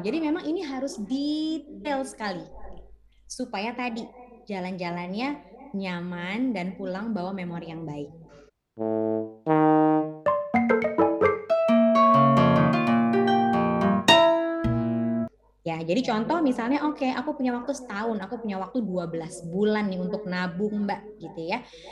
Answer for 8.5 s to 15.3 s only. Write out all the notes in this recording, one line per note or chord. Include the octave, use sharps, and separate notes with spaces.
A2
D#3
D5 C6
A#3 F#5 C7
A4 A#4 C5 C7
D#5 C#7
E4 A4 D5 G#5
G#4 A4 C5 D6 C7
E5
A#3
C#5
C#3
F2
D#3
F4
A#2
G4
G5
F2
G2
E4 A#5
A#2